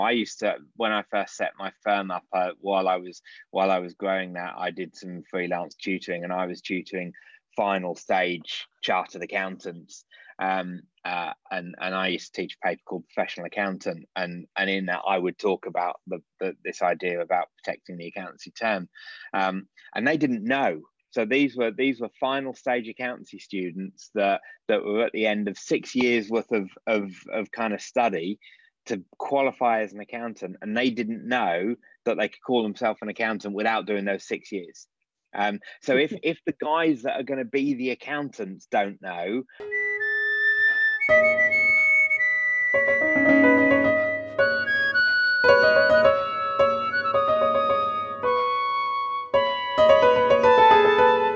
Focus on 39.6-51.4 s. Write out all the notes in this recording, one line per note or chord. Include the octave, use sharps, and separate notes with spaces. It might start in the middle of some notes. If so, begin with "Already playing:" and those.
Already playing: G#4
B6
A6
C#7
D#5 B6
C#7
B6
C#7
C#7
B6
C#5
C#5
D#4
C#4
D#4
C#4
B4
D#5
C#5
D#5
C#5 F#6
G#6
F#6
B4
C#5
D#5
C#5
D#5 F#6
C#5 E6
C#5
F#6
E6
C#5 D#6
D#5
C#5
C#5
C#5
B4 C#6
C#5 B5
D#5
C#5
B4
B4
C#5
B4 A5
A4
G#4
A4
B4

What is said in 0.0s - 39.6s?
I used to when i first set my firm up uh, while i was while i was growing that i did some freelance tutoring and i was tutoring final stage chartered accountants. Um, uh, and and I used to teach a paper called Professional Accountant, and and in that I would talk about the, the this idea about protecting the accountancy term, um, and they didn't know. So these were these were final stage accountancy students that that were at the end of six years worth of of of kind of study to qualify as an accountant, and they didn't know that they could call themselves an accountant without doing those six years. Um, so if if the guys that are going to be the accountants don't know,